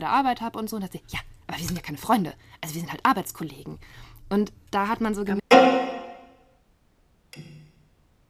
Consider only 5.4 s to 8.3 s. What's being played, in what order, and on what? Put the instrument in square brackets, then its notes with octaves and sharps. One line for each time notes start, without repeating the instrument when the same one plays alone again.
[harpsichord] A#3 C4 C#4 F4 F#4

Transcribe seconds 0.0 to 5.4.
der Arbeit habe und so. Und hat sie, ja, aber wir sind ja keine Freunde. Also wir sind halt Arbeitskollegen. Und da hat man so gemerkt.